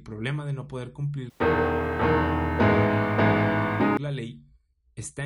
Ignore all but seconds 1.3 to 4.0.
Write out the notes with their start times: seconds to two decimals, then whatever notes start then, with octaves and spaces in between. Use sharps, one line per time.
1.40 E1 E2 D#3
1.99 E1 E2 D#3
2.59 A1 G#2 E3 G#3 B3
3.18 A1 G#2 E3 G#3 B3
3.80 C#3 G#3 D#4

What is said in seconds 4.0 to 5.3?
la ley está